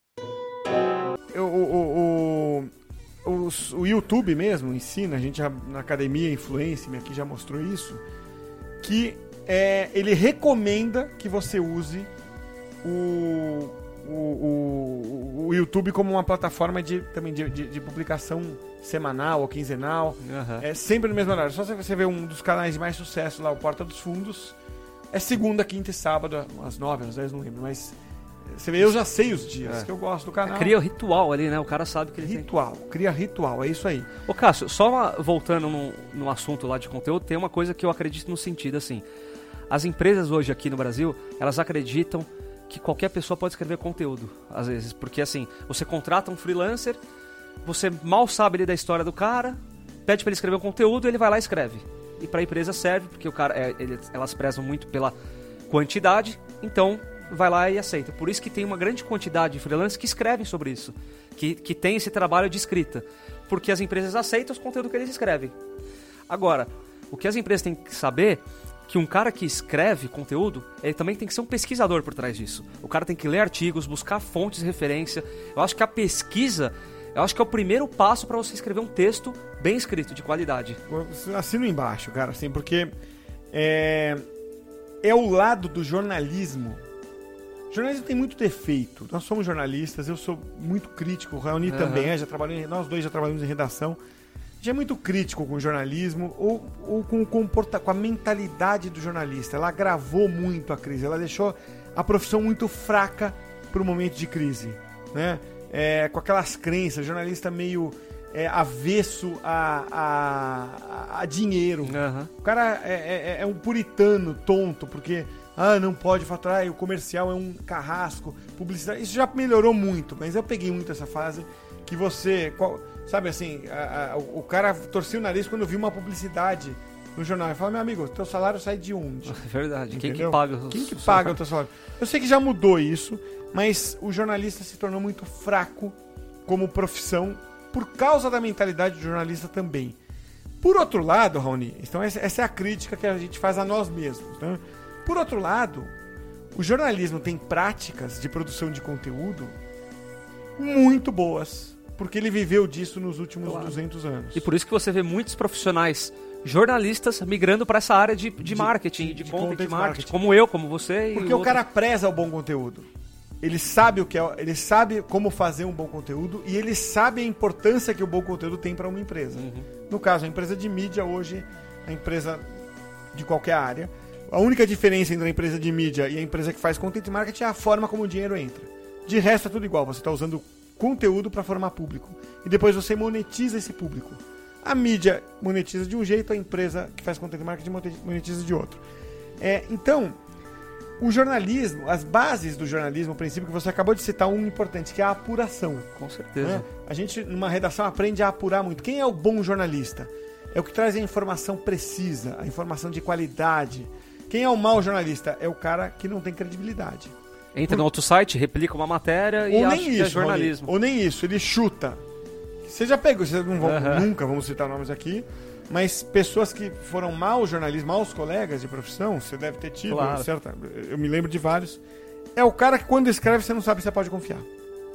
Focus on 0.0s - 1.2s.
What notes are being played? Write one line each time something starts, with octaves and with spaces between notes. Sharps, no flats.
B4
C3 F#3 G#3 C4 E4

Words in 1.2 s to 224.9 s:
o, o, o, os- o YouTube mesmo ensina, a gente já, na academia Influence aqui já mostrou isso, que é, ele recomenda que você use o, o, o, o YouTube como uma plataforma de, também de, de, de publicação semanal ou quinzenal. Aham. É sempre no mesmo horário. Só se você ver um dos canais de mais sucesso lá, o Porta dos Fundos, é segunda, quinta e sábado, às nove, às dez, não lembro, mas você vê, eu já sei os dias É. que eu gosto do canal. Cria o ritual ali, né? O cara sabe que ele tem. ritual, cria ritual, é isso aí. Ô Cássio, só uma- voltando no, no assunto lá de conteúdo, tem uma coisa que eu acredito no sentido assim. As empresas hoje aqui no Brasil, elas acreditam que qualquer pessoa pode escrever conteúdo, às vezes. Porque assim, você contrata um freelancer, você mal sabe ali da história do cara, pede pra ele escrever um conteúdo, ele vai lá e escreve. E pra empresa serve, porque o cara, é, ele- elas prezam muito pela quantidade, então vai lá e aceita. Por isso que tem uma grande quantidade de freelancers que escrevem sobre isso, que, que tem esse trabalho de escrita, porque as empresas aceitam os conteúdos que eles escrevem. Agora, o que as empresas têm que saber que um cara que escreve conteúdo, ele também tem que ser um pesquisador por trás disso. O cara tem que ler artigos, buscar fontes de referência. Eu acho que a pesquisa, eu acho que é o primeiro passo para você escrever um texto bem escrito, de qualidade. Assino embaixo, cara, assim, porque é, é o lado do jornalismo. Jornalismo tem muito defeito. Nós somos jornalistas, eu sou muito crítico, o Raoni Aham. também é, já trabalhou nós dois já trabalhamos em redação. Gente é muito crítico com o jornalismo ou, ou com, o comporta, com a mentalidade do jornalista. Ela agravou muito a crise, ela deixou a profissão muito fraca para o momento de crise. Né? É, com aquelas crenças, jornalista meio é, avesso a, a, a dinheiro. Aham. O cara é, é- é um puritano tonto, porque ah, não pode faturar, o comercial é um carrasco, publicidade. Isso já melhorou muito, mas eu peguei muito essa fase que você. qual- sabe assim, a- a- o o cara torcia o nariz quando viu uma publicidade no jornal. Ele fala, meu amigo, teu salário sai de onde? É verdade. Quem que Entendeu? paga? os- Quem que paga o teu salário? Eu sei que já mudou isso, mas o jornalista se tornou muito fraco como profissão por causa da mentalidade do jornalista também. Por outro lado, Raoni, então essa essa é a crítica que a gente faz a nós mesmos. Né? Por outro lado, o jornalismo tem práticas de produção de conteúdo muito boas, porque ele viveu disso nos últimos Claro. 200 anos. E por isso que você vê muitos profissionais jornalistas migrando para essa área de, de, De- marketing, de, de content, content marketing, marketing. como eu, como você. Porque o outro- cara preza o bom conteúdo. Ele sabe o que é, ele sabe como fazer um bom conteúdo e ele sabe a importância que o bom conteúdo tem para uma empresa. Uhum. No caso, a empresa de mídia hoje, a empresa de qualquer área, a única diferença entre a empresa de mídia e a empresa que faz content marketing é a forma como o dinheiro entra. De resto é tudo igual, você está usando conteúdo para formar público e depois você monetiza esse público. A mídia monetiza de um jeito, a empresa que faz content marketing monetiza de outro. É, então, o jornalismo, as bases do jornalismo, o princípio que você acabou de citar, um importante, que é a apuração. Com certeza. né? A gente, numa redação, aprende a apurar muito. Quem é o bom jornalista? É o que traz a informação precisa, a informação de qualidade. Quem é o mau jornalista? É o cara que não tem credibilidade. Entra no outro site, replica uma matéria e Ou acha nem que isso, é jornalismo. Ou nem isso, ele chuta. Você já pegou, vocês não vão, Aham. nunca vamos citar nomes aqui, mas pessoas que foram maus jornalistas, maus colegas de profissão, você deve ter tido, Claro. certo? Eu me lembro de vários. É o cara que quando escreve você não sabe se você pode confiar.